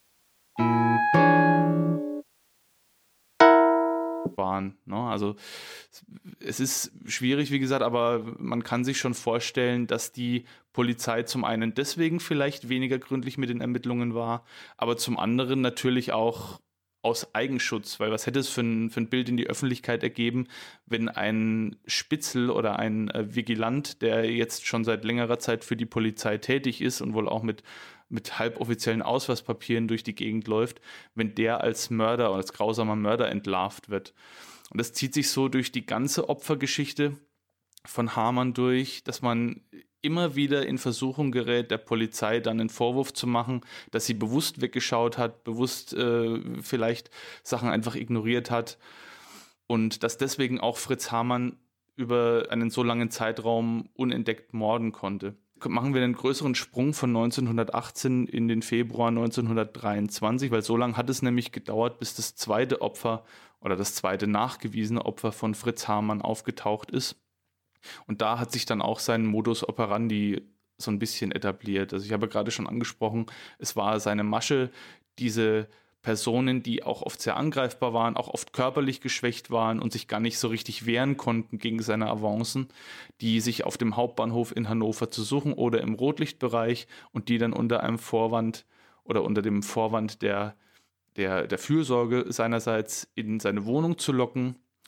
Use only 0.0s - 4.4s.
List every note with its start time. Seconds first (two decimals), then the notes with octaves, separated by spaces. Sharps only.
0.59 A#2 E4 G#5
1.14 E3 F3 D4 G#4 C#5
3.40 E4 A#4 F#5